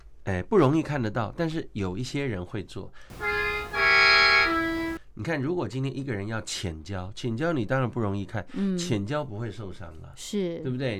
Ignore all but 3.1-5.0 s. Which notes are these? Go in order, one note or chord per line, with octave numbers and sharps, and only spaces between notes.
F4 G#4
G4 G#4 A#4 E5 G#5 C#6
E4